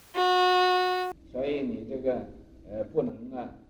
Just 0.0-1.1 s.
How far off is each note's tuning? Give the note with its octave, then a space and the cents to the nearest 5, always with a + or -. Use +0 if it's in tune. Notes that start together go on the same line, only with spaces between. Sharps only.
F#4 -25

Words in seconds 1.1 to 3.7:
所以你这个呃不能啊